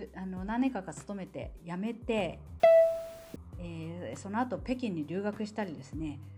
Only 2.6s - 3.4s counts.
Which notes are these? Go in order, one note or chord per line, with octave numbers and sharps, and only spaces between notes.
E5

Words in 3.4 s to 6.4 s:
えー、その後北京に留学したりですね